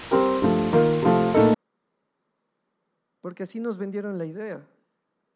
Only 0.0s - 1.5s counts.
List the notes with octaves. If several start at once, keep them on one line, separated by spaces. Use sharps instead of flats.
G3 C4 G4 A#4
G2 F3 A3
D#3 A#3 F4 A#4
C3 F3 A3
A#2 A3 D#4 A4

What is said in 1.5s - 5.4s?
Porque así nos vendieron la idea.